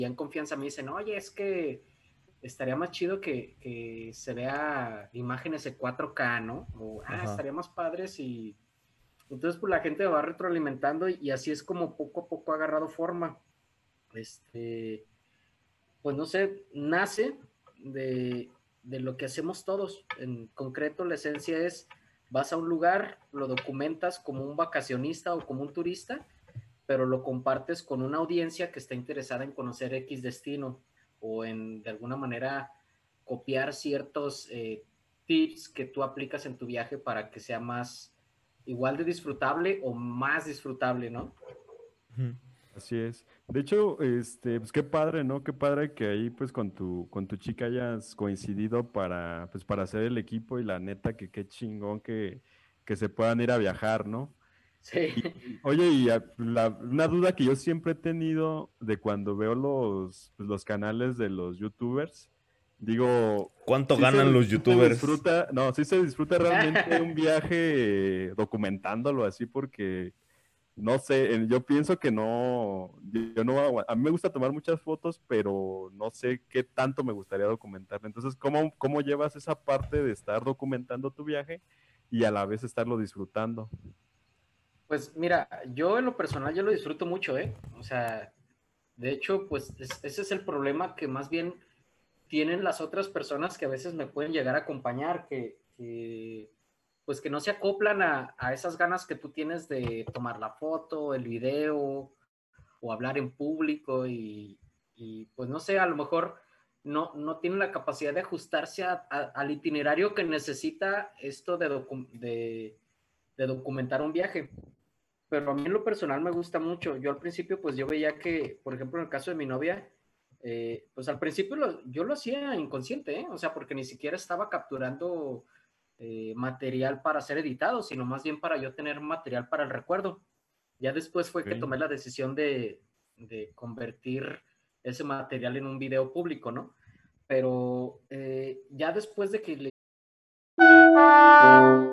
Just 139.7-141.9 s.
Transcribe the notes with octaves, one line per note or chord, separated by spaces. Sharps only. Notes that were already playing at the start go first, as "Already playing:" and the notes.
E4 F#5
D4
C3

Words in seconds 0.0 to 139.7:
ya en confianza me dicen, oye, es que estaría más chido que, se vea imágenes de 4K, ¿no? O, ah, estaría más padres y... Entonces, pues la gente va retroalimentando y así es como poco a poco ha agarrado forma. Este, pues no sé, nace de, lo que hacemos todos. En concreto, la esencia es, vas a un lugar, lo documentas como un vacacionista o como un turista, pero lo compartes con una audiencia que está interesada en conocer X destino o en, de alguna manera, copiar ciertos eh, tips que tú aplicas en tu viaje para que sea más igual de disfrutable o más disfrutable, ¿no? Así es. De hecho, este, pues qué padre, ¿no? Qué padre que ahí, pues, con tu, con tu chica hayas coincidido para, pues, para hacer el equipo y la neta que qué chingón que, que se puedan ir a viajar, ¿no? Sí. oye, y una duda que yo siempre he tenido de cuando veo los, pues, los canales de los youtubers, Digo, ¿cuánto ganan los youtubers? Disfruta, no, sí se disfruta realmente un viaje documentándolo así porque no sé, yo pienso que no, yo no, a mí me gusta tomar muchas fotos, pero no sé qué tanto me gustaría documentar. Entonces, ¿cómo, cómo llevas esa parte de estar documentando tu viaje y a la vez estarlo disfrutando? Pues mira, yo en lo personal yo lo disfruto mucho, ¿eh? O sea, de hecho, pues ese es el problema que más bien tienen las otras personas que a veces me pueden llegar a acompañar, que, que pues que no se acoplan a, esas ganas que tú tienes de tomar la foto, el video o hablar en público y, pues no sé, a lo mejor no, no tienen la capacidad de ajustarse al itinerario que necesita esto de, de, documentar un viaje. Pero a mí lo personal me gusta mucho. Yo al principio pues yo veía que, por ejemplo, en el caso de mi novia, eh, pues al principio yo lo hacía inconsciente, ¿eh? o sea, porque ni siquiera estaba capturando eh, material para ser editado, sino más bien para yo tener material para el recuerdo. Ya después fue que tomé la decisión de, convertir ese material en un video público, ¿no? Pero eh, ya después de que le